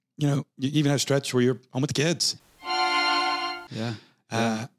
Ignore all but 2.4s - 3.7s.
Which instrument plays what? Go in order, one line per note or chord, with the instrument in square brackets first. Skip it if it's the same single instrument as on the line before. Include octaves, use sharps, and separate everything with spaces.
[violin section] D4 F4 F#5 C6 F6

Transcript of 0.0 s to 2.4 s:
you know, you even had a stretch where you're home with the kids.